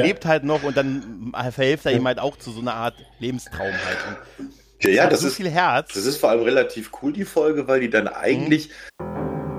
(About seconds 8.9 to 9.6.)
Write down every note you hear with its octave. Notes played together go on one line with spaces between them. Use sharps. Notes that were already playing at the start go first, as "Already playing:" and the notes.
E1
D#2 D3 G3 C4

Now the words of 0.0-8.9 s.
lebt halt noch und dann verhilft er ihm halt auch zu so einer Art Lebenstraum halt. Und ja, ja, das, so ist, viel Herz. Das ist vor allem relativ cool, die Folge, weil die dann eigentlich mhm.